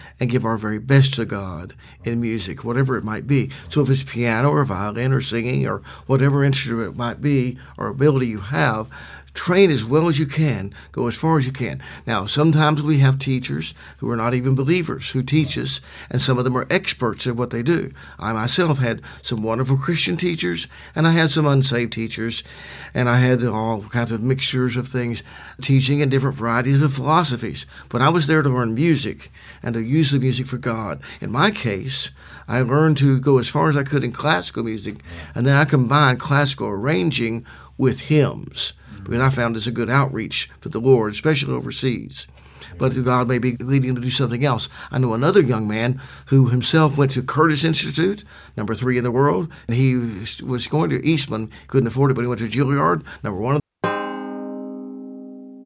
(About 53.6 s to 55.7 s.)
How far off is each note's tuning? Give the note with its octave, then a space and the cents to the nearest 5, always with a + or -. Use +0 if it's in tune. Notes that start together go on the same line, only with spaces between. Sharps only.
G#3 -35 C4 +0 D#4 -30